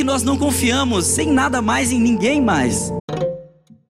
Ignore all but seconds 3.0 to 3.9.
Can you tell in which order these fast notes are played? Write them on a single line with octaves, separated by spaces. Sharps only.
D3 D#3 F#4 F3